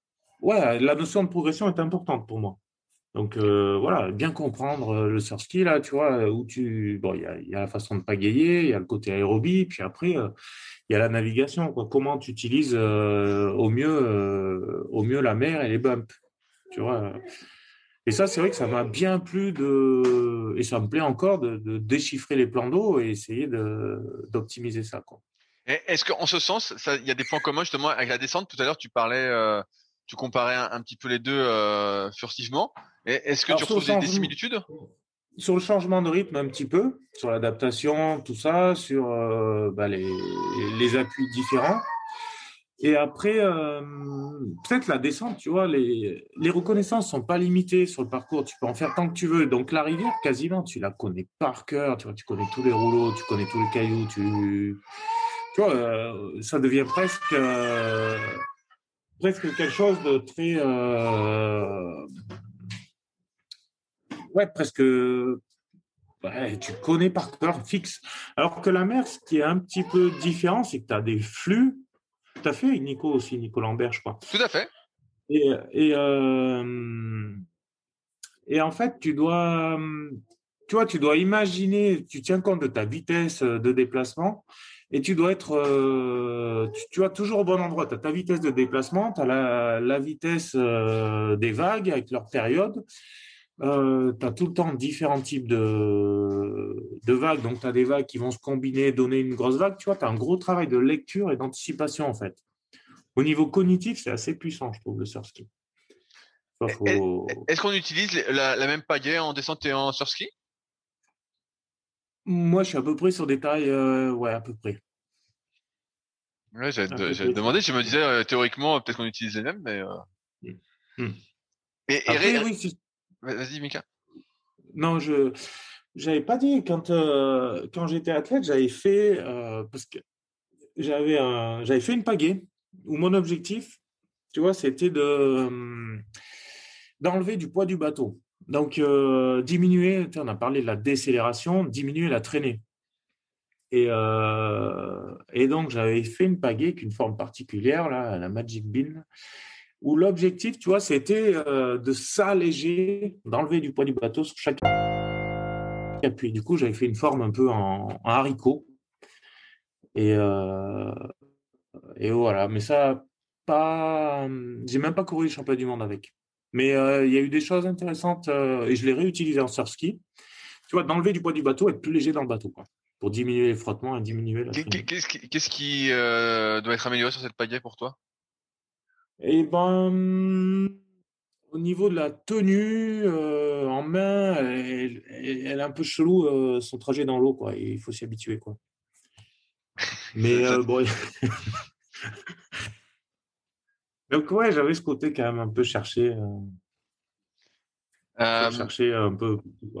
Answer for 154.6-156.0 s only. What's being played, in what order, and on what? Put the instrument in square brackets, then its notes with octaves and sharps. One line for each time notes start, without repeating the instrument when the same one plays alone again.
[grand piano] G#1 F5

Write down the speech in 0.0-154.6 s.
ouais, la notion de progression est importante pour moi. Donc euh, voilà, bien comprendre le surski là, tu vois, où tu, bon, il y a, y a, la façon de pagayer, il y a le côté aérobie, puis après euh, il y a la navigation, quoi. Comment tu utilises euh, au mieux, au mieux la mer et les bumps. Tu vois. Et ça, c'est vrai que ça m'a bien plu de, et ça me plaît encore de, de déchiffrer les plans d'eau et essayer d'optimiser ça. Quoi. Est-ce qu'en ce sens, il y a des points communs justement avec la descente? Tout à l'heure, tu parlais, euh, tu comparais un, petit peu les deux euh, furtivement. Est-ce que tu retrouves des, similitudes? Sur le changement de rythme, un petit peu, sur l'adaptation, tout ça, sur euh, bah, les, les appuis différents. Et après, euh, peut-être la descente, tu vois, les, les reconnaissances sont pas limitées sur le parcours. Tu peux en faire tant que tu veux. Donc la rivière, quasiment, tu la connais par cœur. Tu vois, tu connais tous les rouleaux, tu connais tous les cailloux. Tu, tu vois, euh, ça devient presque euh, presque quelque chose de très ouais, presque ouais, tu connais par cœur fixe. Alors que la mer, ce qui est un petit peu différent, c'est que tu as des flux à fait, Nico aussi, Nico Lambert, je crois. Tout à fait. Et, et, euh, et en fait, tu dois, tu vois, tu dois imaginer, tu tiens compte de ta vitesse de déplacement et tu dois être, euh, tu, vas toujours au bon endroit. Tu as ta vitesse de déplacement, tu as la, la vitesse euh, des vagues avec leur période. Euh, tu as tout le temps différents types de, de vagues. Donc, tu as des vagues qui vont se combiner, donner une grosse vague. Tu vois, tu as un gros travail de lecture et d'anticipation, en fait. Au niveau cognitif, c'est assez puissant, je trouve, le surski. Est-ce qu'on utilise la, même pagaie en descente et en surski? Moi, je suis à peu près sur des tailles, euh, ouais, à peu près. Ouais, j'avais demandé, je me disais, euh, théoriquement, peut-être qu'on utilise les mêmes, mais... Hmm. Hmm. Et, Après, oui, Vas-y, Mika. Non, je j'avais pas dit quand euh, quand j'étais athlète, j'avais fait euh, fait une pagaie où mon objectif, tu vois, c'était de euh, d'enlever du poids du bateau. Donc diminuer, on a parlé de la décélération, diminuer la traînée. Et, et donc j'avais fait une pagaie avec une forme particulière là, la Magic Bean où l'objectif, tu vois, c'était euh, de s'alléger, d'enlever du poids du bateau sur chaque